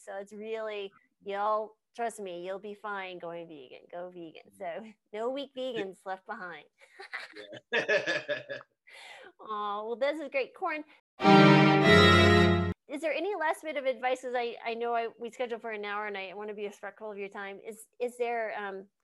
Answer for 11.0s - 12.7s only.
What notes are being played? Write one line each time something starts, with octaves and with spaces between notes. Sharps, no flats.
D3 E3 G3 D#4 G4
F#2 F3 G#3 F4 E5 A#6